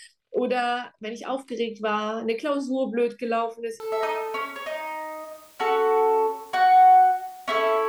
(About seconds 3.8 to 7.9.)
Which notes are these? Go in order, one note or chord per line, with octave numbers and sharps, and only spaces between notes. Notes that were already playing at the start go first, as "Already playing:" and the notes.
Already playing: A4
E5
D#4 D#5
C#4 C#5
C#5
D#4 D#5
C#4 F#4 A4
F#4 F#5
C#4 E4 A4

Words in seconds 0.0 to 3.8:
Oder wenn ich aufgeregt war, eine Klausur blöd gelaufen ist.